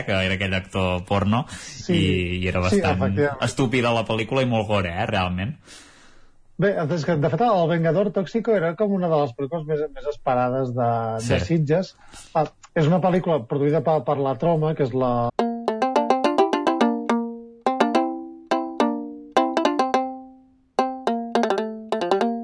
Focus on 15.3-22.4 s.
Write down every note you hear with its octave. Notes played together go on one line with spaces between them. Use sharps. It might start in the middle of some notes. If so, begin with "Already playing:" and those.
A#3
A3
C4
A#3 D4
C4
D4 F4
E4 G4
D4 F4
C4 E4
A#3 D4
A#3
C4
A#3 D4
C4 E4
C4 E4
A#3 D4
C4 E4
E4
D4 F4
C4
C4
C4
A#3
A#3
A3
G3
A3
A3
F3
G3
A#3